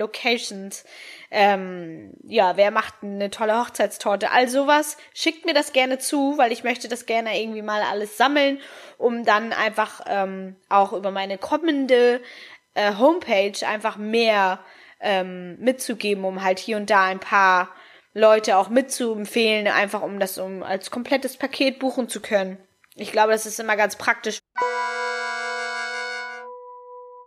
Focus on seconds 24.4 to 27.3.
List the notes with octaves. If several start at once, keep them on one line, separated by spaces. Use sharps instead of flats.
A#3 B4 F#5 B5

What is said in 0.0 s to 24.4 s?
Locations, ähm, ja, wer macht eine tolle Hochzeitstorte, all sowas, schickt mir das gerne zu, weil ich möchte das gerne irgendwie mal alles sammeln, um dann einfach ähm, auch über meine kommende äh, Homepage einfach mehr ähm, mitzugeben, um halt hier und da ein paar Leute auch mitzuempfehlen, einfach um das um als komplettes Paket buchen zu können. Ich glaube, das ist immer ganz praktisch,